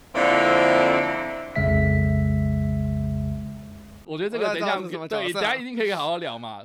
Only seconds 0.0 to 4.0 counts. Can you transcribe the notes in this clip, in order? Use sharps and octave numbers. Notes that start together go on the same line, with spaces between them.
F2 D3 A#3 C4 E4 D5
B1 F2 C#3 G#3 E5 B6